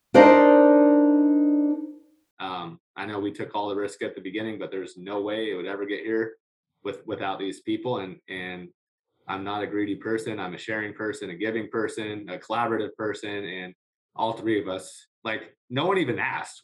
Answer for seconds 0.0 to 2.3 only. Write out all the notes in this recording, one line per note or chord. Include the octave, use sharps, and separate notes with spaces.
D4 D#4 A#4 C5 D5 D#5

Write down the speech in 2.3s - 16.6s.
Um, I know we took all the risk at the beginning, but there's no way it would ever get here with without these people. And and I'm not a greedy person. I'm a sharing person, a giving person, a collaborative person, and all three of us like no one even asked.